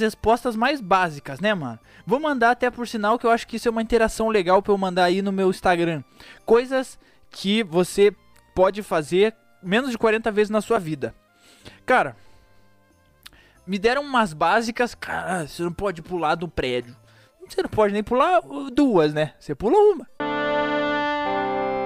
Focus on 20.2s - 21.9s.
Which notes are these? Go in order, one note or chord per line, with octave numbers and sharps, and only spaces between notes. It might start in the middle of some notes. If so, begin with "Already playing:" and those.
Already playing: D3 A3 C4 D4
C3 G3 C4